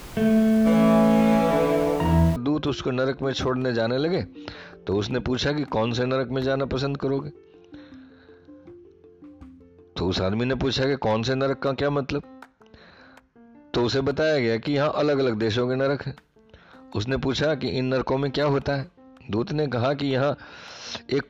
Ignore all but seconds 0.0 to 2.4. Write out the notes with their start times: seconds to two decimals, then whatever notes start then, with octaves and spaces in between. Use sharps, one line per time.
0.17 A3
0.66 E3 C#4
1.48 D3
2.00 E2 E4 A#5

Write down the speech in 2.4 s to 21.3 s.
दूत उसको नरक में छोड़ने जाने लगे तो उसने पूछा कि कौन से नरक में जाना पसंद करोगे? तो उस आदमी ने पूछा कि कौन से नरक का क्या मतलब? तो उसे बताया गया कि यहाँ अलग अलग देशों के नरक हैं। उसने पूछा कि इन नरकों में क्या होता है? दूत ने कहा कि यहाँ एक